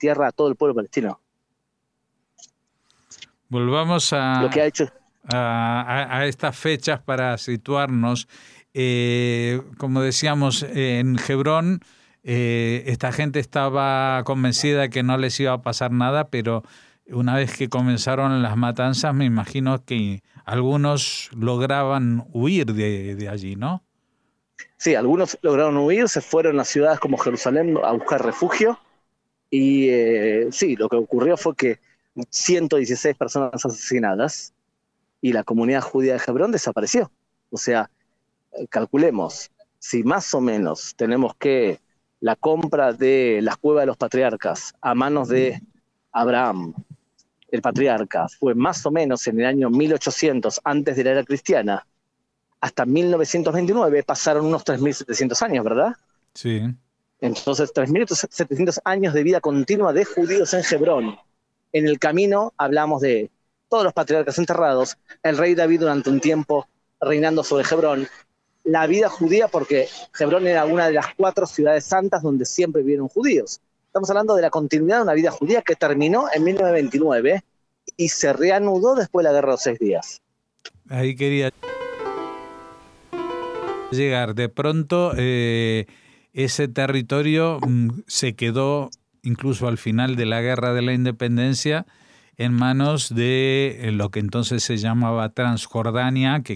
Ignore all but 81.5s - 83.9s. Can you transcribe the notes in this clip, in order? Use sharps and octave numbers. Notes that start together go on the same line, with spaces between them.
B4
C5
B4
B4
A4
G4
E4
F4
E4
B4
B4
A4
F4
G4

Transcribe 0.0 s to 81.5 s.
tierra a todo el pueblo palestino. Volvamos a, a, estas fechas para situarnos. Eh, como decíamos, en Hebrón, eh, esta gente estaba convencida que no les iba a pasar nada, pero una vez que comenzaron las matanzas, me imagino que algunos lograban huir de, allí, ¿no? Sí, algunos lograron huir, se fueron a ciudades como Jerusalén a buscar refugio. Y eh, sí, lo que ocurrió fue que 116 personas asesinadas y la comunidad judía de Hebrón desapareció. O sea, calculemos, si más o menos tenemos que la compra de las cuevas de los patriarcas a manos de Abraham, el patriarca, fue más o menos en el año 1800, antes de la era cristiana, hasta 1929, pasaron unos 3.700 años, ¿verdad? Sí. Entonces, 3.700 años de vida continua de judíos en Hebrón. En el camino hablamos de todos los patriarcas enterrados, el rey David durante un tiempo reinando sobre Hebrón, la vida judía, porque Hebrón era una de las cuatro ciudades santas donde siempre vivieron judíos. Estamos hablando de la continuidad de una vida judía que terminó en 1929 y se reanudó después de la Guerra de los Seis Días. Ahí quería